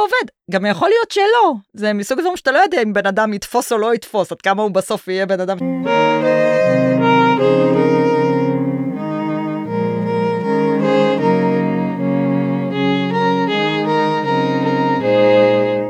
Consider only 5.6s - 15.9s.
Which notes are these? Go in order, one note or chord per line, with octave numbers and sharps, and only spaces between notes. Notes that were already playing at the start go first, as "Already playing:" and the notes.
Already playing: F3 C4
D#3 A#3 D#4 A#4 C#5
C5 D#5
C3 D#3 F#3 C4
A#4
C#3 F3 C4 D#4 G#4 C5
A#4
C#3 F3 C4
D#3 G#3 D#4
A#2 F3 G#3 A#4
A#4
D#3 G#3 C#4 A#4
G#4 C5
C#3 F#3 A#3 D#4 A#4
C#3 F#3 A#3 C#4
C#3 F#3 C#4 G#4
A#4
D#3 G#3 D#4 G#4
A#4
C#3 F#3 C4 D#4 A#4
A#4
A#2 G#3 D#4 G#4 C5